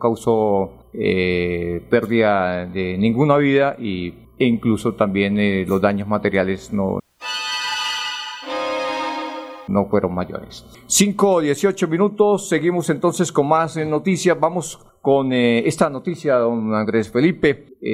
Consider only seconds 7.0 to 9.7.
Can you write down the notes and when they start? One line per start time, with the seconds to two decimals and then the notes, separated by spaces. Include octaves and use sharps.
7.22 A5 B5 D#6 F#6 G6
8.44 C#4 D#4 F4 C5 G#5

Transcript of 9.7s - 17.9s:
no fueron mayores. 5 18 minutos, seguimos entonces con más eh, noticias. Vamos con esta noticia, don Andrés Felipe.